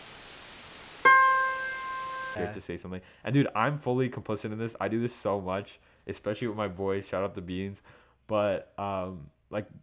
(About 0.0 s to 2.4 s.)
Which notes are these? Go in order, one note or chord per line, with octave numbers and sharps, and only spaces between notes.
C5